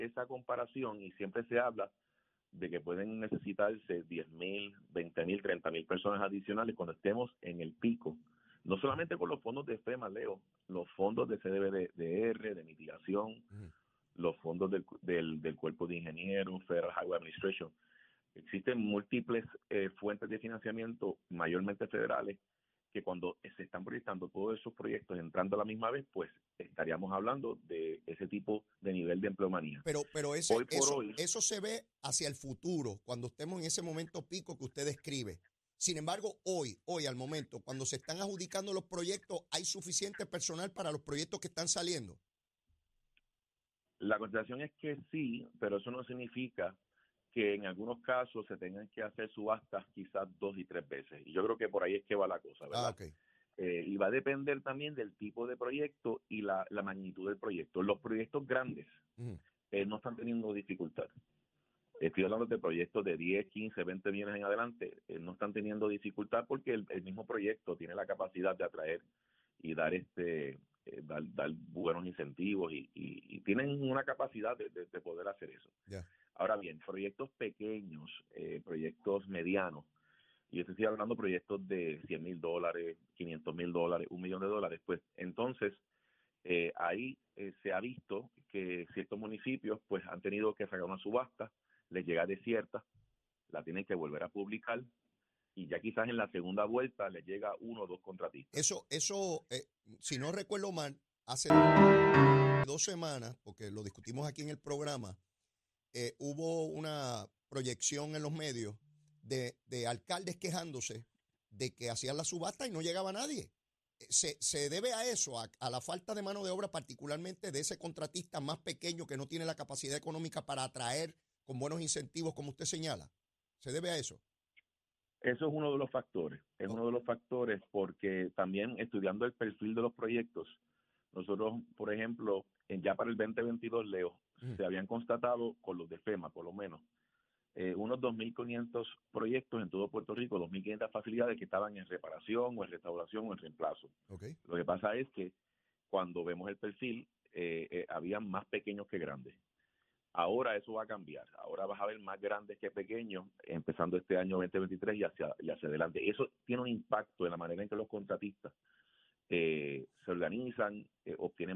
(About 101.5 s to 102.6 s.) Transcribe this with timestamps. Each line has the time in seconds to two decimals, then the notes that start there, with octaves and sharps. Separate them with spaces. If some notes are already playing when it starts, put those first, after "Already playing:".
Already playing: E2 D#3 G3 E5
101.76 G3
102.14 C#3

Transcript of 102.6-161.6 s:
dos semanas, porque lo discutimos aquí en el programa, hubo una proyección en los medios de, de alcaldes quejándose de que hacían la subasta y no llegaba nadie. Se, se debe a eso, a, a la falta de mano de obra, particularmente de ese contratista más pequeño que no tiene la capacidad económica para atraer con buenos incentivos, como usted señala. ¿Se debe a eso? Eso es uno de los factores, es uno de los factores porque también estudiando el perfil de los proyectos, nosotros, por ejemplo, ya para el 2022, Leo, Ujú. se habían constatado con los de FEMA, por lo menos, eh, unos 2.500 proyectos en todo Puerto Rico, 2.500 facilidades que estaban en reparación o en restauración o en reemplazo. Lo que pasa es que cuando vemos el perfil, eh, eh, habían más pequeños que grandes. Ahora eso va a cambiar. Ahora vas a ver más grandes que pequeños, empezando este año 2023 y hacia, y hacia adelante. Eso tiene un impacto en la manera en que los contratistas eh, se organizan, eh, obtienen